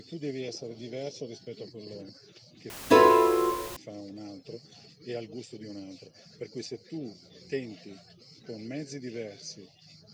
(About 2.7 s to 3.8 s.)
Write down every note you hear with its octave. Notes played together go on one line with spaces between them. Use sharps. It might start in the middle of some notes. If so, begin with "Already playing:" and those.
F4 F#4 A4 B4 C#5 E5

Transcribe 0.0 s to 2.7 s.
tu devi essere diverso rispetto a quello che